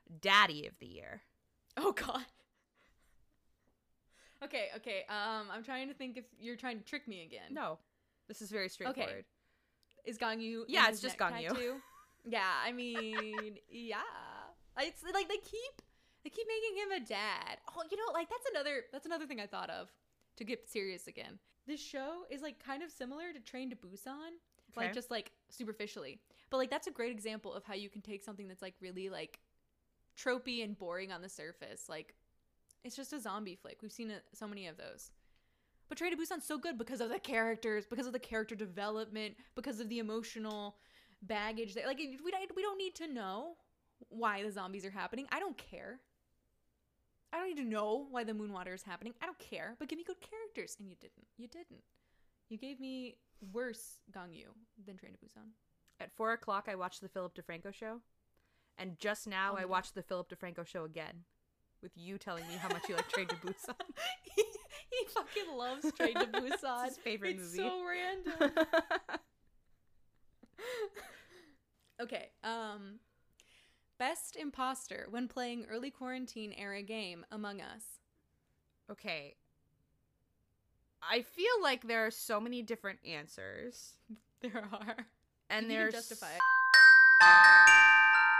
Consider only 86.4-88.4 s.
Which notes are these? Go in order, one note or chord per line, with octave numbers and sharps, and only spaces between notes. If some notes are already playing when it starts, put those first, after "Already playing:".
Already playing: C6 G6
G6 A#6
A5 C6 D#6 G6 A6
G6 A#6
D7 F7
A#5 F6